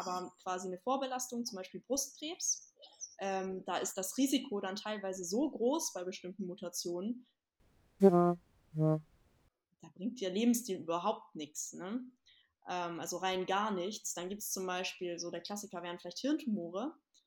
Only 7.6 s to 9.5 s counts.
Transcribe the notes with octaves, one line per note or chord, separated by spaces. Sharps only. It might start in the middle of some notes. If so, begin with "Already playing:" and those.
G3
F3
D#3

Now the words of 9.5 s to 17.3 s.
da bringt der Lebensstil überhaupt nichts. Ne? Ähm, also rein gar nichts. Dann gibt es zum Beispiel, so der Klassiker wären vielleicht Hirntumore.